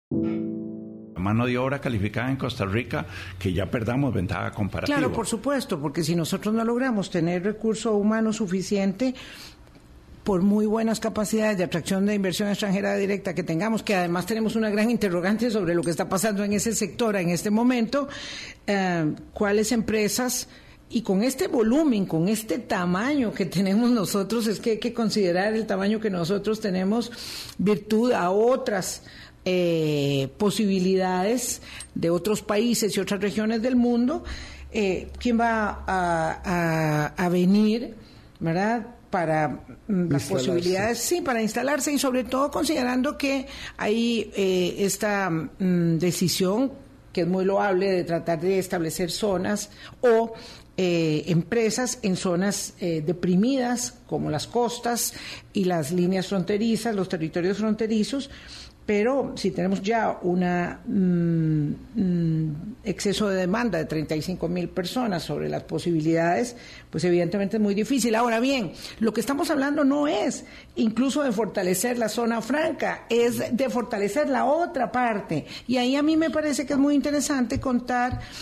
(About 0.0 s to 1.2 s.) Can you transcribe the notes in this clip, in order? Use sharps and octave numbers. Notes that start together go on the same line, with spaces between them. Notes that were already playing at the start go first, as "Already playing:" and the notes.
A2 E3 G3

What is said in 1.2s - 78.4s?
mano de obra calificada en Costa Rica que ya perdamos ventaja comparativa. Claro, por supuesto, porque si nosotros no logramos tener recurso humano suficiente, por muy buenas capacidades de atracción de inversión extranjera directa que tengamos, que además tenemos una gran interrogante sobre lo que está pasando en ese sector en este momento, eh, cuáles empresas y con este volumen, con este tamaño que tenemos nosotros, es que hay que considerar el tamaño que nosotros tenemos virtud a otras eh, posibilidades de otros países y otras regiones del mundo. Eh, ¿Quién va a, venir, verdad? para mm, las posibilidades, sí, para instalarse y sobre todo considerando que hay eh, esta mm, decisión que es muy loable de tratar de establecer zonas o eh, empresas en zonas eh, deprimidas como las costas y las líneas fronterizas, los territorios fronterizos, pero si tenemos ya un mm, mm, exceso de demanda de 35 mil personas sobre las posibilidades, pues evidentemente es muy difícil. Ahora bien, lo que estamos hablando no es incluso de fortalecer la zona franca, es de fortalecer la otra parte. Y ahí a mí me parece que es muy interesante contar